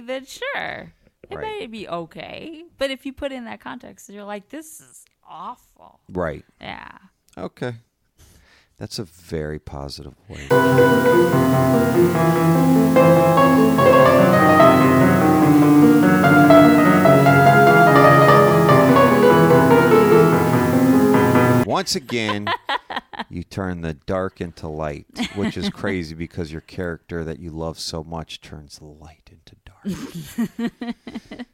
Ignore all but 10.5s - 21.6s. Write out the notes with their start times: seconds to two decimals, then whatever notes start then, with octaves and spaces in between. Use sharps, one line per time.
10.51 C3 B4
10.72 C3
10.78 B4
10.91 A#3
11.06 B4
11.12 F3
11.32 C3
11.53 C3
11.74 A#3
11.94 F3
12.15 E3
12.36 E3
12.55 C4
12.75 A3
12.96 E3 C5
13.16 E3
13.37 C4 C#5
13.58 A3
13.78 C3 C#5
13.86 C5
13.93 C#5
13.99 C3
14.06 D5
14.19 F#3
14.33 D#5
14.39 D#3
14.49 D#5
14.60 C3 E5
14.81 C3
15.01 F#3
15.21 D#3
15.42 D3
15.62 D3
15.82 A#3
16.03 F#3
16.23 D3 F5
16.44 D3
16.50 E5
16.64 A#3
16.78 D#5
16.85 F#3
17.05 C#3 E5
17.26 C#3 F5
17.46 G#3 F5
17.66 E3 F5
17.87 C#3 D#5
17.96 D5
18.04 C#3 D#5
18.22 D#5
18.27 G#3 D5
18.48 E3
18.69 C3 D5
18.89 B3
18.96 C#5
19.10 G#3
19.23 B4
19.30 E3
19.50 C3 B4
19.71 B3 A#4
19.91 G#3 A4
20.11 E3 A4
20.32 B2
20.53 B2
20.73 C4
20.93 G#3
21.14 B2
21.35 B2